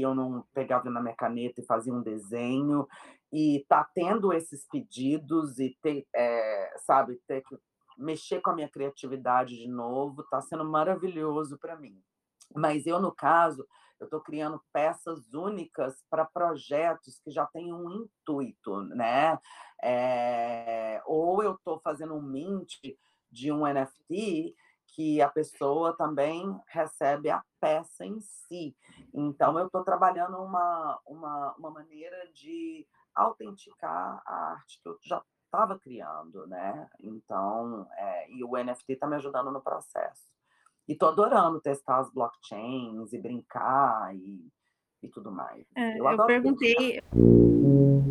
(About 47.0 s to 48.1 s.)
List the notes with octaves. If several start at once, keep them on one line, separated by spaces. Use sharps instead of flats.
A#1
C#3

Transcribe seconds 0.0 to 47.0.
eu não pegava na minha caneta e fazia um desenho, e tá tendo esses pedidos e ter, é, sabe, ter que mexer com a minha criatividade de novo, tá sendo maravilhoso para mim. Mas eu, no caso, eu estou criando peças únicas para projetos que já têm um intuito, né? É, ou eu estou fazendo um mint de um NFT que a pessoa também recebe a peça em si. Então, eu estou trabalhando uma, uma, uma maneira de autenticar a arte que eu já estava criando, né? Então, é, e o NFT está me ajudando no processo. E estou adorando testar as blockchains e brincar e, e tudo mais. É, eu, eu, perguntei,